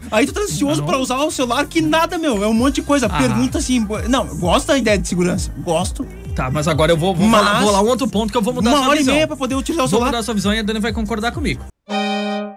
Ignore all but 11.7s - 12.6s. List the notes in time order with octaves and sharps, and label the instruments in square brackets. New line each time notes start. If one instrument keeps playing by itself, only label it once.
[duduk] G#3 [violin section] D5 D#5 G5